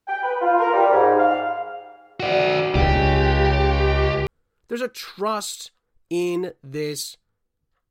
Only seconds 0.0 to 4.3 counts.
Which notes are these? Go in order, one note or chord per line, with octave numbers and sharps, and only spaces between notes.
G5
B4
F4
A#4
G3
G#2
F5
F#4 D5
C#2 G4